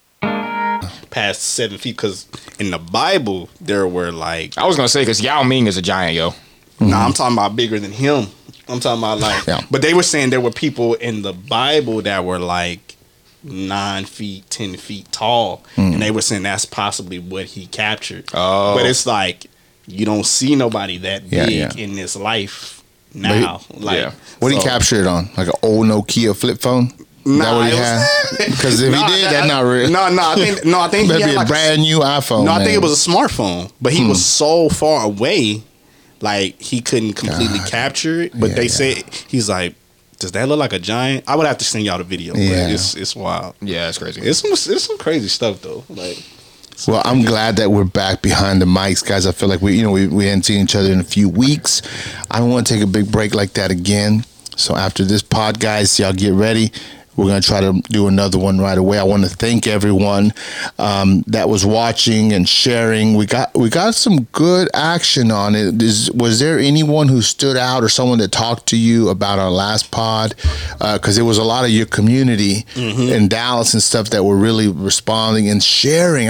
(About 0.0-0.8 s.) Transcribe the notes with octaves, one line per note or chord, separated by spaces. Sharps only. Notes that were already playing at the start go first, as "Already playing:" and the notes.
G#3 A#3 D4
G#3 A#4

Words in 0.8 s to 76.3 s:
like past seven feet. Because in the Bible there were like, I was gonna say because Yao Ming is a giant, yo. nah, I'm talking about bigger than him. I'm talking about like, Yeah. but they were saying there were people in the Bible that were like nine feet, ten feet tall, hmm. and they were saying that's possibly what he captured. Oh. But it's like you don't see nobody that Yeah, big yeah. in this life now. like, yeah. What did he so- capture it on? Like an old Nokia flip phone? Is that Nah, what he it had? Because if Nah, he did, that- that's not real. No, no, I think no, I think he Maybe had a like brand new iPhone. No, I think it was a smartphone, but he was hmm. so far away, like he couldn't completely God. capture it. But Yeah, they yeah. said he's like, does that look like a giant? I would have to send y'all the video. Yeah. but it's it's wild. Yeah, it's crazy. It's some it's some crazy stuff though. Like Well, I'm glad that we're back behind the mics, guys. I feel like we, you know, we, we hadn't seen each other in a few weeks. I don't want to take a big break like that again. So after this pod, guys, y'all get ready. We're gonna try to do another one right away. I want to thank everyone um, that was watching and sharing. We got we got some good action on it. Is, was there anyone who stood out or someone that talked to you about our last pod? Uh, because it was a lot of your community mm-hmm. in Dallas and stuff that were really responding and sharing.